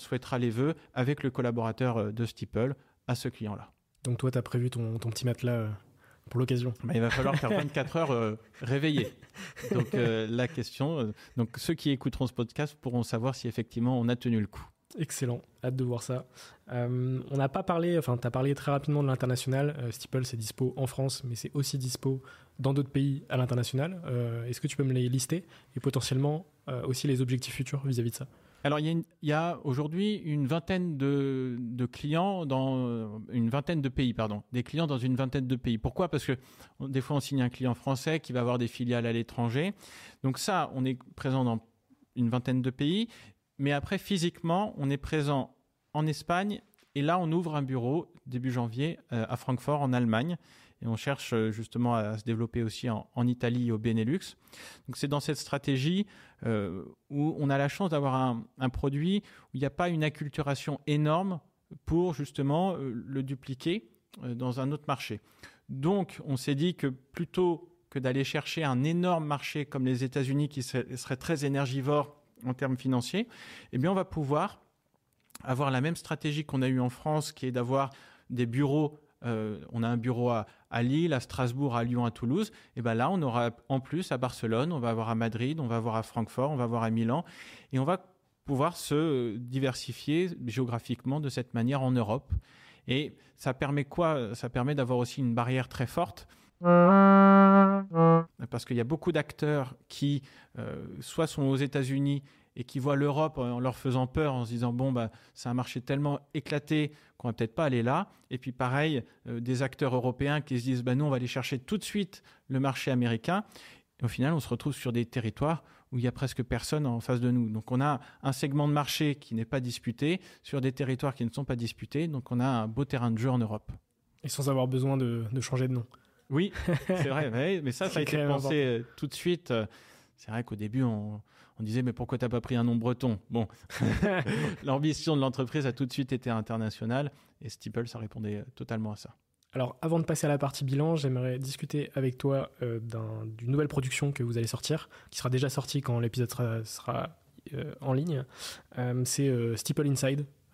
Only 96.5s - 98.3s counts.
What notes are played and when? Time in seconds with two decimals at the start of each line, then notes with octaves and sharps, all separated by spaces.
96.63 F3
96.89 G3
97.93 E3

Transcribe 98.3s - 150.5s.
parce qu'il y a beaucoup d'acteurs qui euh, soit sont aux États-Unis et qui voient l'Europe en leur faisant peur, en se disant bon bah c'est un marché tellement éclaté qu'on va peut-être pas aller là. Et puis pareil, euh, des acteurs européens qui se disent bah nous on va aller chercher tout de suite le marché américain. Et au final, on se retrouve sur des territoires où il y a presque personne en face de nous. Donc on a un segment de marché qui n'est pas disputé sur des territoires qui ne sont pas disputés. Donc on a un beau terrain de jeu en Europe. Et sans avoir besoin de, de changer de nom. Oui, c'est vrai. mais ça, ça a été pensé euh, tout de suite. Euh, c'est vrai qu'au début, on, on, disait, mais pourquoi t'as pas pris un nom breton Bon, l'ambition de l'entreprise a tout de suite été internationale et Steeple, ça répondait totalement à ça. Alors, avant de passer à la partie bilan, j'aimerais discuter avec toi euh, d'une nouvelle production que vous allez sortir, qui sera déjà sortie quand l'épisode sera, en ligne. c'est Steeple Inside,